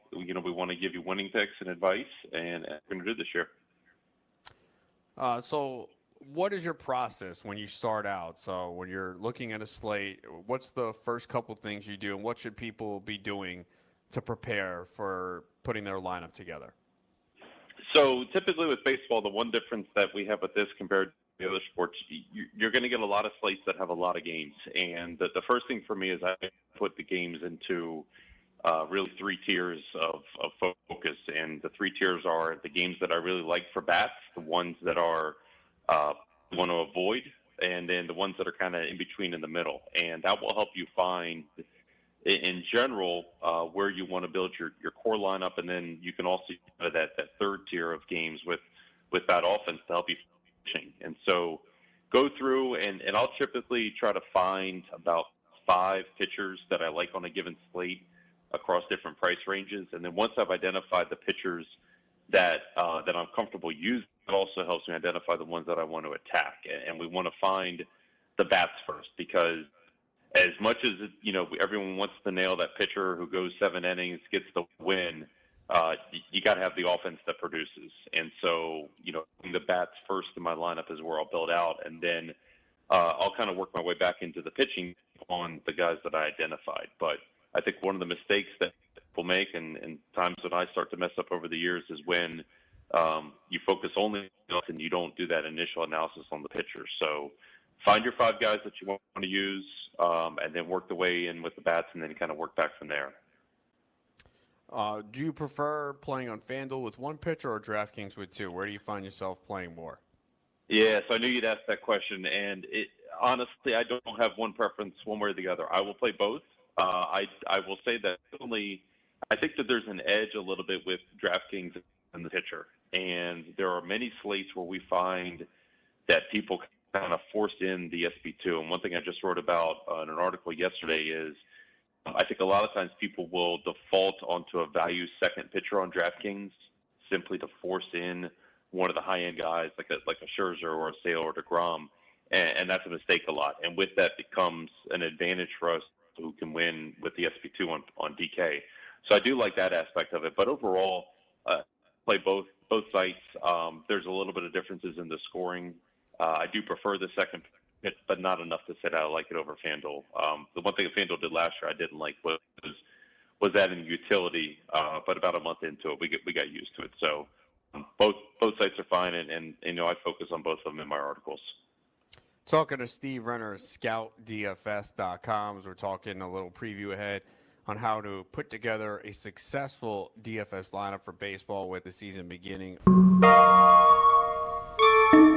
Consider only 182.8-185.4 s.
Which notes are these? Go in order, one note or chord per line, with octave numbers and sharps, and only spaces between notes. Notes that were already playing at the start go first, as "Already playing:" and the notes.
F#3
A#4 D#5 F5 C#6
A4 C#6 D6
D#4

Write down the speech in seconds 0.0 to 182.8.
You know we want to give you winning picks and advice, and, we're going to do this year. Uh, so what is your process when you start out? So when you're looking at a slate, what's the first couple things you do, and what should people be doing to prepare for putting their lineup together? So typically with baseball, the one difference that we have with this compared to the other sports, you're going to get a lot of slates that have a lot of games. And the, first thing for me is I put the games into uh, really three tiers of, of focus. And the three tiers are the games that I really like for bats, the ones that are uh, want to avoid, and then the ones that are kind of in between in the middle. And that will help you find in general uh, where you want to build your, your core lineup, and then you can also that that third tier of games with with that offense to help you pitching. And so go through and, and I'll typically try to find about five pitchers that I like on a given slate across different price ranges. And then once I've identified the pitchers that uh, that I'm comfortable using, it also helps me identify the ones that I want to attack. And we want to find the bats first because as much as you know everyone wants to nail that pitcher who goes seven innings gets the win uh, you, got to have the offense that produces. And so, you know, the bats first in my lineup is where I'll build out, and then uh, I'll kind of work my way back into the pitching on the guys that I identified. But I think one of the mistakes that people make, and, and times when I start to mess up over the years, is when um, you focus only and you don't do that initial analysis on the pitcher. So find your five guys that you want to use, um, and then work the way in with the bats, and then kind of work back from there. Uh, do you prefer playing on FanDuel with one pitcher or DraftKings with two? Where do you find yourself playing more? Yeah, so I knew you'd ask that question, and it, honestly, I don't have one preference one way or the other. I will play both. Uh, I I will say that only I think that there's an edge a little bit with DraftKings and the pitcher, and there are many slates where we find that people kind of force in the SP2. And one thing I just wrote about uh, in an article yesterday is I think a lot of times people will default onto a value second pitcher on DraftKings simply to force in one of the high end guys like a like a Scherzer or a Sale or Degrom, and, and that's a mistake a lot. And with that becomes an advantage for us who can win with the SP2 on on DK. So I do like that aspect of it, but overall, uh, play both both sites. Um, there's a little bit of differences in the scoring. Uh, I do prefer the second it, but not enough to say that I like it over FanDuel. Um, the one thing that FanDuel did last year I didn't like was was adding utility, uh, but about a month into it, we get we got used to it. So um, both both sites are fine, and, and you know I focus on both of them in my articles. Talking to Steve Renner, ScoutDFS.com, as we're talking a little preview ahead on how to put together a successful DFS lineup for baseball with the season beginning